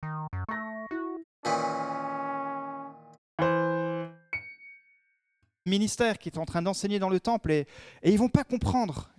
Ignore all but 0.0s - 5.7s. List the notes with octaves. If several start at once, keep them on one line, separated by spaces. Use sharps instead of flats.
D#3
F#2
A3 C#6 A#6
E4 F#4
A#2 D#3 E3 C#4
E3 C5
C#7